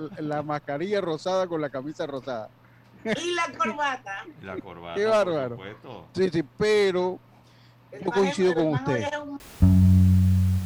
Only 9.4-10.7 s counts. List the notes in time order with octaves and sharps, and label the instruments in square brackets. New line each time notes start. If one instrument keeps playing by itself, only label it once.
[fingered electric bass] F#2